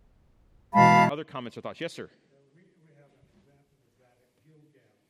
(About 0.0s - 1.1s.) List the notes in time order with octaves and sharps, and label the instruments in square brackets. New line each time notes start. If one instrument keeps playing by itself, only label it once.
[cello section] B2 E3 G#3 [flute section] F5 A5 B5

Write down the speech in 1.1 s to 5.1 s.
Other comments or thoughts? Yes, sir. Uh, We, we have an example of that at Gilgal.